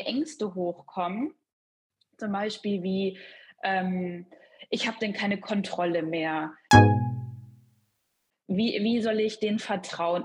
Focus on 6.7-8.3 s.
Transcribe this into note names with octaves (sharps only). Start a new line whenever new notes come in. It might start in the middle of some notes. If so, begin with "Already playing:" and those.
G#2 B2 G#5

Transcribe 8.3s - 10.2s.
Wie, wie soll ich denen vertrauen?